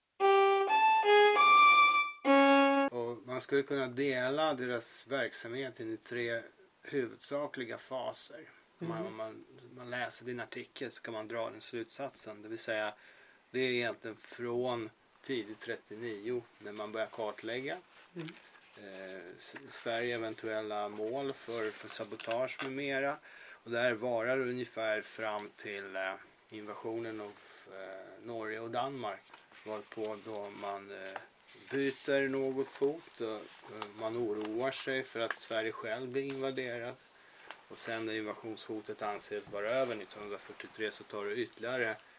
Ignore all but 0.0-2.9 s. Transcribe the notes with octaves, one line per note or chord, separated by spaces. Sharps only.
G4
A5
G#4
D6
C#4